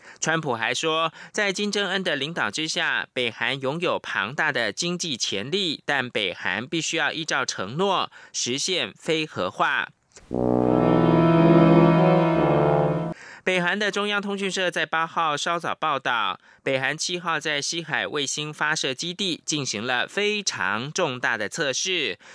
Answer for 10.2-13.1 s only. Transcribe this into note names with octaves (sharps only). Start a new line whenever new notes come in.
B1
E3 D#4 F4
C#2
F#3
D2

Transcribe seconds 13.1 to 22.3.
北韩的中央通讯社在八号稍早报道，北韩七号在西海卫星发射基地进行了非常重大的测试，